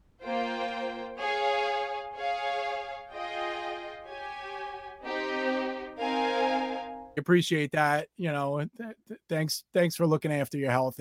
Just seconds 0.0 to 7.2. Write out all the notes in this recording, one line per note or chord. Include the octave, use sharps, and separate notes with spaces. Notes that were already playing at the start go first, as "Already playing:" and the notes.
A#3 F4 C5 G5
G#4 C#5 F5
G#4 C#5 F5
F4 G#4 D#5 G5
G4 C#5 G#5
C4 D#4 G4
C4 D#4 A#4 F5 G#5